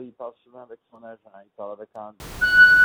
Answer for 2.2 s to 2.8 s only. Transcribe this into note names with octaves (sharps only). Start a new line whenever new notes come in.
F#6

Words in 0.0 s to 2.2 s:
il parle souvent avec son agent, il parle avec André,